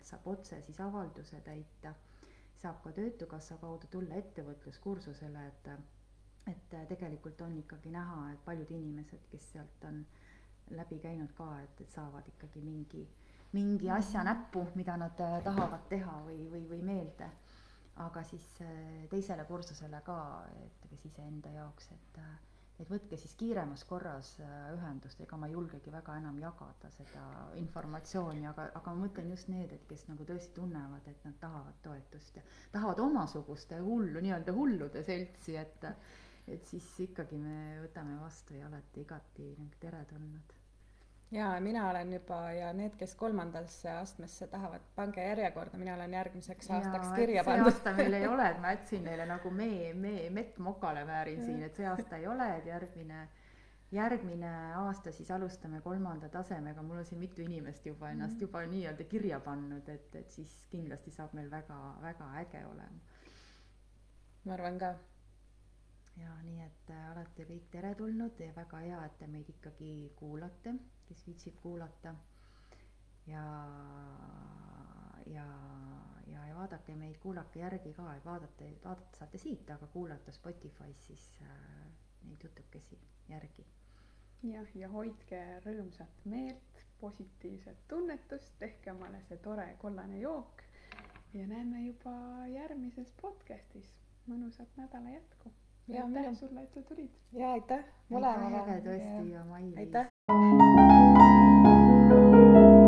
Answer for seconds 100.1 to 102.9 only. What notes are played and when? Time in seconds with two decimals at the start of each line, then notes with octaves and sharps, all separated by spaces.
100.28 G#3 B5
100.52 C#3
100.59 A#5
100.74 C#2 G5
100.89 G#5
100.97 B3
101.15 B5
101.19 G#3 A#5
101.41 C#3
101.64 C#2 G#5
101.87 B3
102.10 G#3 B4
102.32 C#3 A#4
102.54 C#2 E5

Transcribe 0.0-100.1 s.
saab otse siis avalduse täita saab ka Töötukassa kaudu tulla ettevõtluskursusele, et et tegelikult on ikkagi näha, et paljud inimesed, kes sealt on läbi käinud ka, et, et saavad ikkagi mingi, mingi asja näppu, mida nad tahavad teha või, või, või meelde. aga siis teisele kursusele ka, et kes iseenda jaoks, et et võtke siis kiiremas korras äh, ühendust, ega ma ei julgegi väga enam jagada seda informatsiooni, aga, aga ma mõtlen just need, et kes nagu tõesti tunnevad, et nad tahavad toetust ja tahavad omasuguste hullu, nii-öelda hullude seltsi, et et siis ikkagi me võtame vastu ja olete igati nagu teretulnud ja mina olen juba ja need, kes kolmandasse astmesse tahavad, pange järjekorda, mina olen järgmiseks aastaks ja, kirja pandud. see aasta meil ei ole, et ma jätsin neile nagu mee, mee, mett mokale väärin siin, et see aasta ei ole, et järgmine, järgmine aasta siis alustame kolmanda tasemega, mul on siin mitu inimest juba ennast mm. juba nii-öelda kirja pannud, et, et siis kindlasti saab meil väga-väga äge olema. ma arvan ka ja nii, et äh, olete kõik teretulnud ja väga hea, et te meid ikkagi kuulate, kes viitsib kuulata. ja, ja, ja, ja vaadake meid, kuulake järgi ka, et vaadata, vaadata saate siit, aga kuulata Spotify's siis äh, neid jutukesi järgi. jah, ja hoidke rõõmsat meelt, positiivset tunnetust, tehke omale see tore kollane jook ja näeme juba järgmises podcastis. mõnusat nädala jätku aitäh sulle, et sa tulid. ja aitäh mõlemale tõesti. ja Mailis aitäh